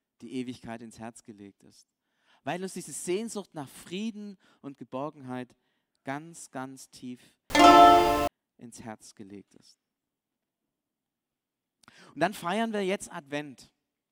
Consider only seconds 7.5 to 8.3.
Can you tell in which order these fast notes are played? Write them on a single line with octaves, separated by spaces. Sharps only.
D4 F4 A4